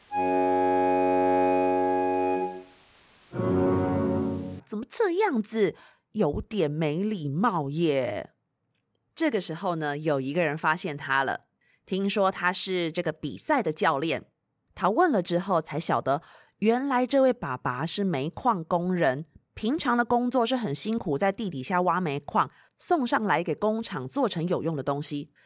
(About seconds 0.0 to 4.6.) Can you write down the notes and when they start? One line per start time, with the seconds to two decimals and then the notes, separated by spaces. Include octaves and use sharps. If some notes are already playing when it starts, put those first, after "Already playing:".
0.12 F#2 G#5
3.34 G1 F#2 A2 F#3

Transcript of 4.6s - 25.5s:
怎么这样子？有点没礼貌耶！这个时候呢，有一个人发现他了，听说他是这个比赛的教练，他问了之后才晓得，原来这位爸爸是煤矿工人。平常的工作是很辛苦，在地底下挖煤矿，送上来给工厂做成有用的东西。